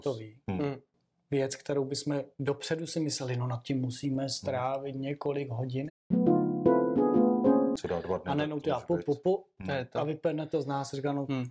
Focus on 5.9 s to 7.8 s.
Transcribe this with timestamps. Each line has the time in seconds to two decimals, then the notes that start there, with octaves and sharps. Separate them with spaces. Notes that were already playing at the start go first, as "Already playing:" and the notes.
6.10 F#3 A3 B3
6.26 D3 D#4 F4
6.66 C4 E4 F4 A4 B4
6.96 B3 D4 G#4
7.14 A3 B3 F4
7.44 A#3 C4 C#4 G#4 C5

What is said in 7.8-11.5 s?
Co dá dva dny. A najednou tak ty to a pu, To je to. a vypadne to z nás, říká, no, Hmm.